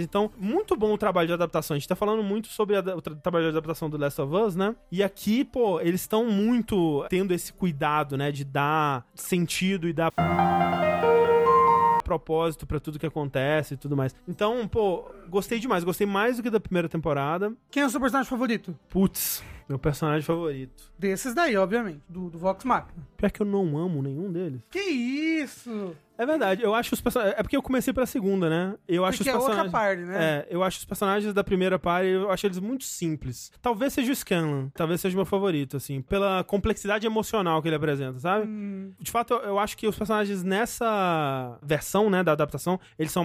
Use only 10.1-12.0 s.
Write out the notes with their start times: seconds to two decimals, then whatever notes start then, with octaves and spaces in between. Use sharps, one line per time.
10.18 F2 F3 F5
10.39 G5
10.60 F5
10.72 F5
10.82 D#5
11.03 A#4
11.25 A#4
11.46 C6
11.67 A#5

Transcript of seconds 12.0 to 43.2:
propósito pra tudo que acontece e tudo mais. Então, pô, gostei demais. Gostei mais do que da primeira temporada. Quem é o seu personagem favorito? Putz, meu personagem favorito. Desses daí, obviamente. Do, do Vox Machina. Pior que eu não amo nenhum deles. Que isso? É verdade, eu acho os personagens. É porque eu comecei pela segunda, né? Eu acho Porque é os outra personagens. parte, né? É, eu acho os personagens da primeira parte, eu acho eles muito simples. Talvez seja o Scanlan, talvez seja o meu favorito, assim, pela complexidade emocional que ele apresenta, sabe? Hum. De fato, eu, eu acho que os personagens nessa versão, né, da adaptação, eles são